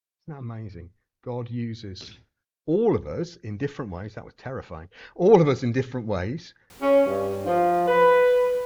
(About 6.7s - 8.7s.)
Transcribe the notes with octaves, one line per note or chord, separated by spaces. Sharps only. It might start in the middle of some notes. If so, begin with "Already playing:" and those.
C#4
G2
F3
B4